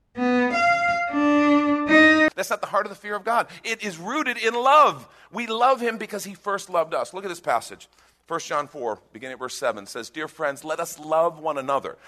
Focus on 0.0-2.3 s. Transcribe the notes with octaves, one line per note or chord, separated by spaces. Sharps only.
B3
F5
D4
D#4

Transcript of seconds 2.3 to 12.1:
That's not the heart of the fear of God. It is rooted in love. We love him because he first loved us. Look at this passage. 1 John 4, beginning at verse 7, says, Dear friends, let us love one another.